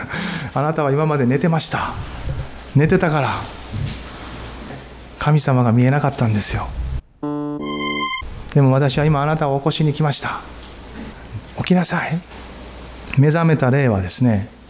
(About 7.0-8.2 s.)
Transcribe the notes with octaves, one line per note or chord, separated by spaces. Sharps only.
D3
D2 C6